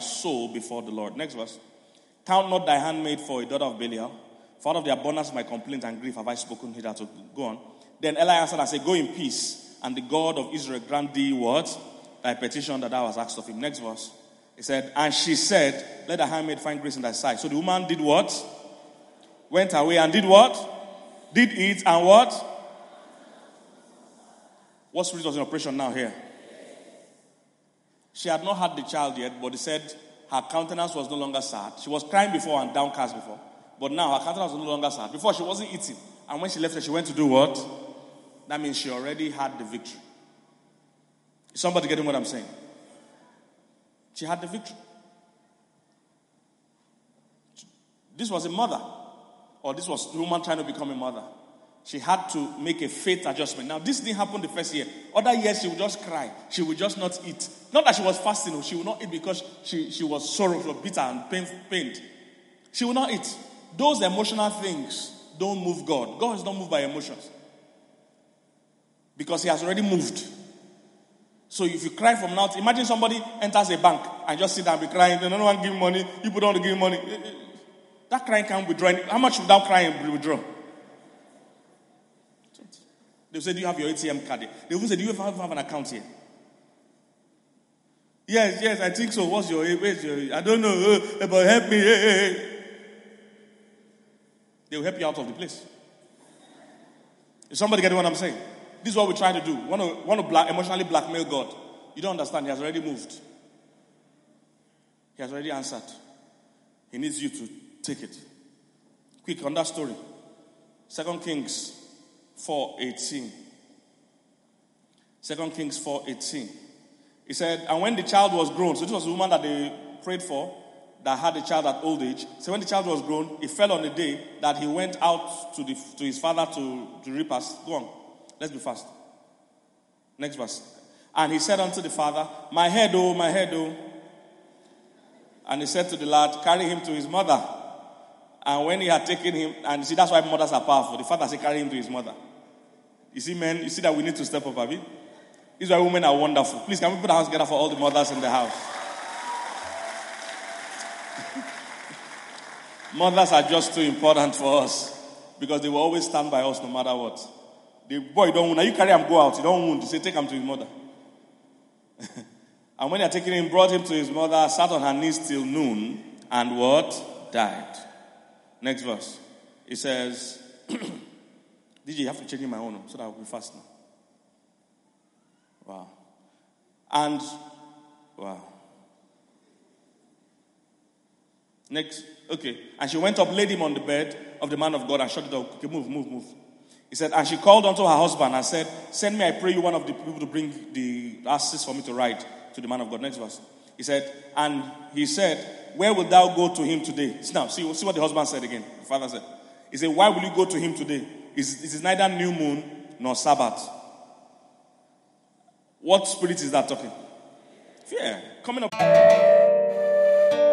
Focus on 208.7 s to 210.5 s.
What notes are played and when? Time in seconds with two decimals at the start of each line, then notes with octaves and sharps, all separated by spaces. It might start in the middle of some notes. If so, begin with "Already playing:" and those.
208.72 A3
208.79 E3 G3 E5 F#5
208.94 F3 A3
209.10 G3 A#3
209.71 D5
210.31 A#3 D4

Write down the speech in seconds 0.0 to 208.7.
soul before the Lord. Next verse. Count not thy handmaid for a daughter of Belial. For out of the abundance of my complaint and grief have I spoken hitherto. Go on. Then Eli answered and said, Go in peace and the God of Israel grant thee what? Thy petition that thou hast asked of him. Next verse. He said, And she said, Let the handmaid find grace in thy sight. So the woman did what? Went away and did what? Did eat and what? What spirit was in operation now here? She had not had the child yet, but he said her countenance was no longer sad. She was crying before and downcast before. But now her countenance was no longer sad. Before she wasn't eating. And when she left her, she went to do what? that means she already had the victory. Is somebody getting what I'm saying? She had the victory. This was a mother, or this was a woman trying to become a mother. She had to make a faith adjustment. Now, this didn't happen the first year. Other years, she would just cry. She would just not eat. Not that she was fasting, she would not eat because she, she was sorrowful, bitter, and pain, pained. She would not eat. Those emotional things don't move God. God is not moved by emotions because he has already moved. So if you cry from now, imagine somebody enters a bank and just sit down and be crying. Don't want to give money. You don't to give money. Eh, eh, that crying can't withdraw. How much without crying withdraw? They said, Do you have your ATM card? They even say, Do you have, have an account here? Yes, yes, I think so. What's your, where's your, I don't know, uh, but help me. They will help you out of the place. Is somebody getting what I'm saying? This is what we try to do. Want to, want to black, emotionally blackmail God. You don't understand. He has already moved. He has already answered. He needs you to take it. Quick on that story. Second Kings 4.18. 2 Kings 4.18. He said, and when the child was grown, so this was the woman that they prayed for, that had a child at old age. So when the child was grown, it fell on the day that he went out to, the, to his father to, to reap us. Go on. Let's be fast. Next verse. And he said unto the father, My head, oh, my head, oh. And he said to the lad, Carry him to his mother. And when he had taken him, and see, that's why mothers are powerful. The father said, Carry him to his mother. You see, men, you see that we need to step up, have you? This is why women are wonderful. Please, can we put our hands together for all the mothers in the house? Mothers are just too important for us because they will always stand by us no matter what. The boy don't wound. You carry him, go out. You don't wound. You say, take him to his mother. and when they're taking him, brought him to his mother, sat on her knees till noon, and what? Died. Next verse. It says, DJ, you have to change my own so that I'll be fast now. Wow. And, wow. Next, okay. And she went up, laid him on the bed of the man of God, and shut it up. Okay, move, move, move. He said, and she called unto her husband and said, Send me, I pray you, one of the people to bring the asses for me to ride to the man of God. Next verse. He said, and he said, Where will thou go to him today? Now, see, see what the husband said again. The father said, He said, Why will you go to him today? It is neither new moon nor Sabbath. What spirit is that talking? Fear. Coming up